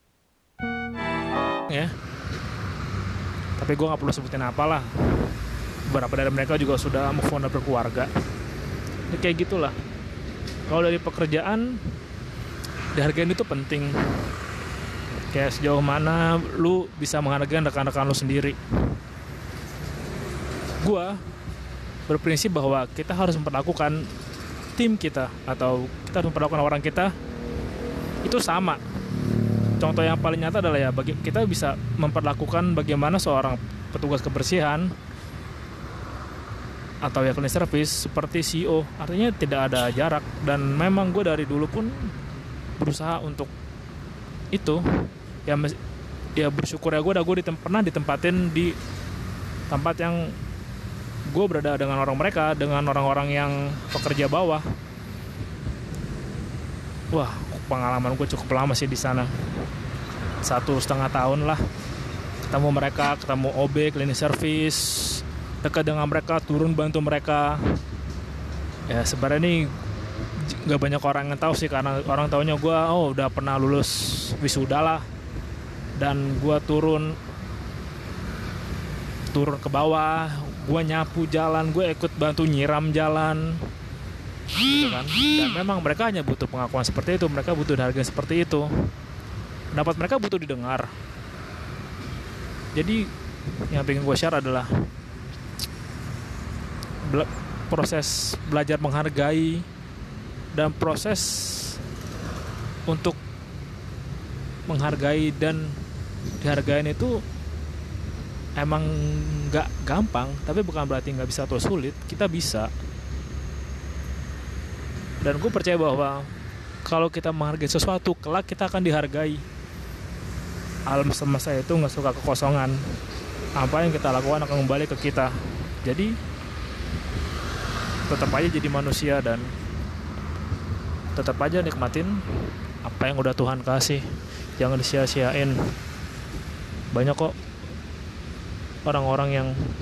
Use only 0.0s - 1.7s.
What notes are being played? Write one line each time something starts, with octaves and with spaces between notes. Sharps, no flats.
D#1 A#3 F#5
E3 G3 E4 A5
C#4 E4 D#5 G5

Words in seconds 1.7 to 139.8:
ya tapi gue nggak perlu sebutin apalah. Beberapa dari mereka juga sudah move on dan berkeluarga ya, kayak gitulah. Kalau dari pekerjaan dihargain itu penting. Kayak sejauh mana lu bisa menghargai rekan-rekan lu sendiri gue berprinsip bahwa kita harus memperlakukan tim kita atau kita harus memperlakukan orang kita itu sama. Contoh yang paling nyata adalah ya bagi kita bisa memperlakukan bagaimana seorang petugas kebersihan atau ya cleaning service seperti CEO artinya tidak ada jarak. Dan memang gue dari dulu pun berusaha untuk itu. Ya ya bersyukur ya gue udah gue ditem pernah ditempatin di tempat yang gue berada dengan orang mereka dengan orang-orang yang pekerja bawah. Wah pengalaman gue cukup lama sih di sana. Satu setengah tahun lah. Ketemu mereka ketemu OB cleaning service. Dekat dengan mereka turun bantu mereka. Ya sebenarnya ini nggak banyak orang yang tahu sih karena orang taunya gue oh udah pernah lulus wisuda lah. Dan gue turun turun ke bawah gue nyapu jalan gue ikut bantu nyiram jalan. Gitu kan? Dan memang mereka hanya butuh pengakuan seperti itu mereka butuh harga seperti itu. Pendapat mereka butuh didengar. Jadi yang pengen gue share adalah bela proses belajar menghargai dan proses untuk menghargai dan dihargain itu emang nggak gampang tapi bukan berarti nggak bisa atau sulit kita bisa. Dan gue percaya bahwa kalau kita menghargai sesuatu kelak kita akan dihargai. Alam semesta itu nggak suka kekosongan. Apa yang kita lakukan akan kembali ke kita. Jadi tetap aja jadi manusia dan tetap aja nikmatin apa yang udah Tuhan kasih. Jangan disia-siain banyak kok orang-orang yang